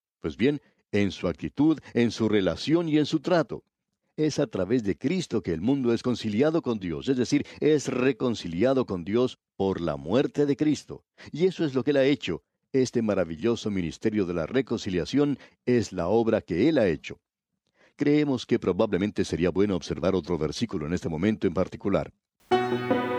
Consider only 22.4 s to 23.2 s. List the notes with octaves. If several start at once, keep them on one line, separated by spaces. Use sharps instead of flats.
B2 F#4 F#5
B2
B3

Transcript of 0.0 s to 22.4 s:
Pues bien, en su actitud, en su relación y en su trato. Es a través de Cristo que el mundo es conciliado con Dios, es decir, es reconciliado con Dios por la muerte de Cristo. Y eso es lo que Él ha hecho. Este maravilloso ministerio de la reconciliación es la obra que Él ha hecho. Creemos que probablemente sería bueno observar otro versículo en este momento en particular.